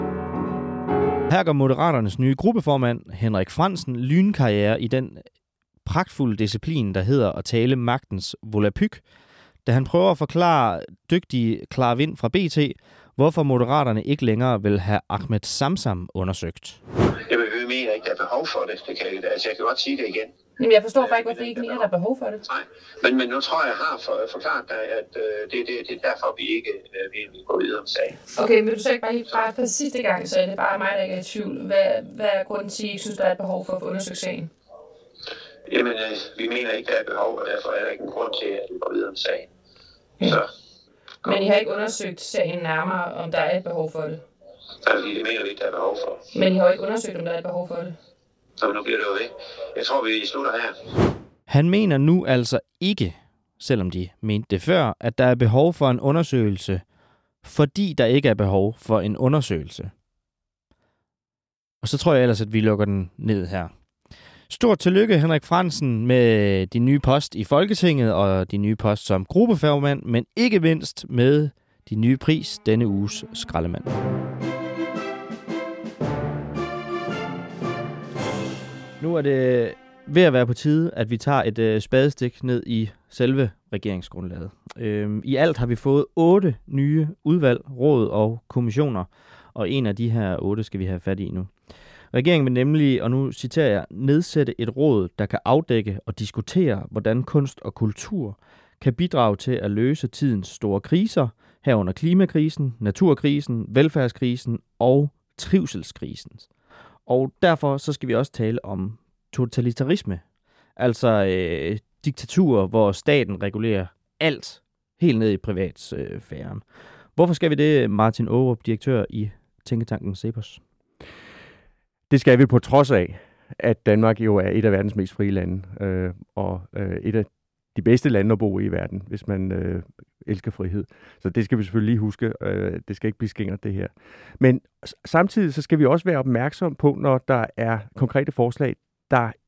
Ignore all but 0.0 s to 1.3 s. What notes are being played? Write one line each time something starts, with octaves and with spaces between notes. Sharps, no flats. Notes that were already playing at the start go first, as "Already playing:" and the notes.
Already playing: E2 D3 F#3 A4
E2 D3 F#3
E2 C#3 F#3 G#4
A4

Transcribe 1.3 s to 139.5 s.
her går Moderaternes nye gruppeformand, Henrik Fransen, lynkarriere i den pragtfulde disciplin, der hedder at tale magtens volapyk, da han prøver at forklare dygtige Klar Vind fra BT, hvorfor Moderaterne ikke længere vil have Ahmed Samsam undersøgt. Jamen, vi mener ikke, der er behov for det. det kan, altså, jeg kan godt sige det igen. Jamen, jeg forstår bare ikke, hvorfor I ikke mener, der er behov for det. Nej, men, men nu tror jeg, jeg har for, forklaret dig, at øh, det, det, det er derfor, vi ikke øh, vil, gå videre om sagen. Okay, men du ikke bare, bare for sidste gang, så er det bare mig, der ikke er i tvivl. Hvad, hvad er grunden til, at I ikke synes, der er et behov for at få undersøgt sagen? Jamen, øh, vi mener ikke, der er behov, og derfor er der ikke en grund til, at vi går videre om sagen. Ja. Så men I har ikke undersøgt sagen nærmere, om der er et behov for det? Altså, det mener vi ikke, der er behov for. Men I har ikke undersøgt, om der er et behov for det? Så nu bliver det jo ved. Jeg tror, vi slutter her. Han mener nu altså ikke, selvom de mente det før, at der er behov for en undersøgelse, fordi der ikke er behov for en undersøgelse. Og så tror jeg ellers, at vi lukker den ned her. Stort tillykke, Henrik Fransen, med din nye post i Folketinget og din nye post som gruppeformand, men ikke mindst med din nye pris denne uges skraldemand. Nu er det ved at være på tide, at vi tager et øh, spadestik ned i selve regeringsgrundlaget. Øhm, I alt har vi fået otte nye udvalg, råd og kommissioner, og en af de her otte skal vi have fat i nu. Regeringen vil nemlig, og nu citerer jeg, nedsætte et råd, der kan afdække og diskutere, hvordan kunst og kultur kan bidrage til at løse tidens store kriser, herunder klimakrisen, naturkrisen, velfærdskrisen og trivselskrisen. Og derfor så skal vi også tale om totalitarisme, altså øh, diktaturer, hvor staten regulerer alt helt ned i privatsfæren. Øh, Hvorfor skal vi det, Martin Aarup, direktør i Tænketanken Cepos. Det skal vi på trods af, at Danmark jo er et af verdens mest frie lande, øh, og øh, et af de bedste lande at bo i i verden, hvis man øh, elsker frihed. Så det skal vi selvfølgelig lige huske. Øh, det skal ikke blive skængert, det her. Men samtidig så skal vi også være opmærksom på, når der er konkrete forslag, der